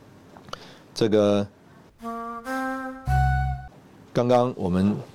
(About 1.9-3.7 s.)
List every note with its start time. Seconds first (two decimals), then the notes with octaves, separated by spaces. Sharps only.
2.00 A#3
2.44 C4
3.07 C2 F#5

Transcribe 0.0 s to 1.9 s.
这个。